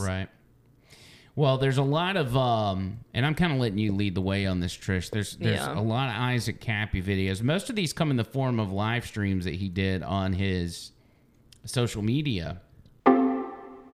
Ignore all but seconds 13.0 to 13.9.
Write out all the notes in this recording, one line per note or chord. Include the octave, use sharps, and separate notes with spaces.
C4 F4 G4 A4